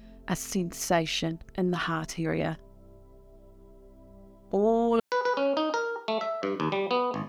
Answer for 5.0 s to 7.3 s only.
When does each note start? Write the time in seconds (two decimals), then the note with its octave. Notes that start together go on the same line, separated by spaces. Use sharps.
5.12 B4
5.25 B4
5.37 C#4
5.57 D#4
5.74 A#4
6.08 A3
6.21 E5
6.43 G2
6.60 D#2
6.72 G3
6.91 B3
7.14 G#1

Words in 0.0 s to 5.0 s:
a sensation in the heart area. All